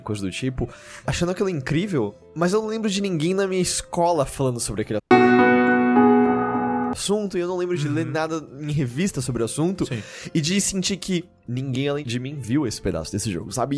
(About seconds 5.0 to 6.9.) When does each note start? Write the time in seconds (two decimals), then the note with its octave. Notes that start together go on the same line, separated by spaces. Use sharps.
5.11 B2 F#4
5.39 B3
5.67 B3
5.96 B2 G#4
6.25 B1
6.54 B3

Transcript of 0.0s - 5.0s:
e coisa do tipo, achando aquilo incrível, mas eu não lembro de ninguém na minha escola falando sobre aquele